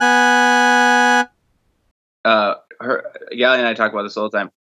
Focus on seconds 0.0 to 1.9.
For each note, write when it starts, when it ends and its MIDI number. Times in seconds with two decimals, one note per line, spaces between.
0.01 1.21 59
0.01 1.21 80
0.01 1.21 90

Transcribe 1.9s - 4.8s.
uh her Gallie and I talk about this all the time.